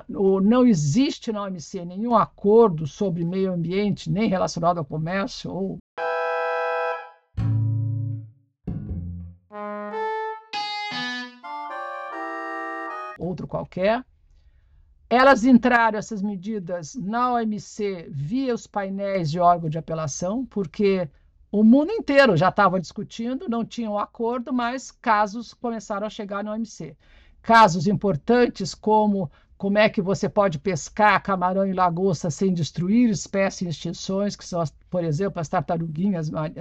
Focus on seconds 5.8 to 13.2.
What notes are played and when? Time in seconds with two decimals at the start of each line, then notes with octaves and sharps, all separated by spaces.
5.98 B4 E5 G5 G#5
7.37 A2 C#3
8.67 G#2
8.89 F2
9.53 G#3
9.92 A4
10.54 G#4
10.92 B3
11.44 D4 F5 C6
11.70 F4 C#5 D5 G5
12.12 E4 G4 A#4 A#5
12.89 F#4 D#5 G#5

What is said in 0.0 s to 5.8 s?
O, não existe na OMC nenhum acordo sobre meio ambiente, nem relacionado ao comércio ou